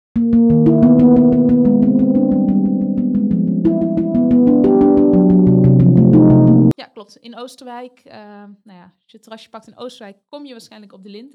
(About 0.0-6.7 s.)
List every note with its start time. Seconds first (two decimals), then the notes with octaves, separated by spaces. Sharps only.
0.16 A#3
0.33 A#3
0.50 D#3
0.66 E4
0.83 B3
1.00 B3
1.16 B3
1.32 B3
1.49 B3
1.65 G#3
1.83 C4
1.99 C4
2.15 D4
2.32 G3
2.49 G3
2.65 G3
2.81 G3
2.98 B3
3.15 G#3
3.31 F3
3.47 C#4
3.65 E4
3.81 E4
3.97 E4
4.15 B3
4.31 B3
4.47 D4
4.64 G4
4.81 D4
4.97 D4
5.13 F#3
5.30 F#3
5.47 C3
5.64 C3
5.80 F3
5.97 A3
6.13 D#4
6.30 C3
6.47 A#3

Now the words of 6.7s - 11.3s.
Ja, klopt. In Oosterwijk, eh, nou ja, als je het terrasje pakt in Oosterwijk, kom je waarschijnlijk op de Lint